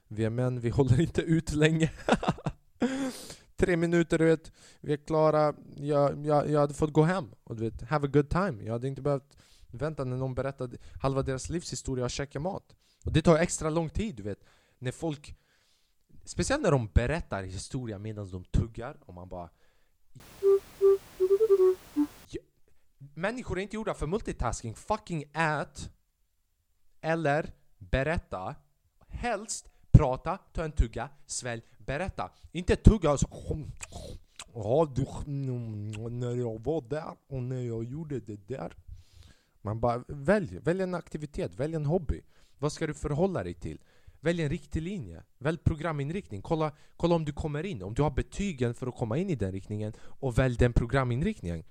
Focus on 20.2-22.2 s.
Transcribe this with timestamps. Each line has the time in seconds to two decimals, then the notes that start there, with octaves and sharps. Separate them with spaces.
20.43 G4
20.81 G4
21.20 F#4
21.29 G4
21.39 A4
21.49 G4
21.58 F#4
21.96 D4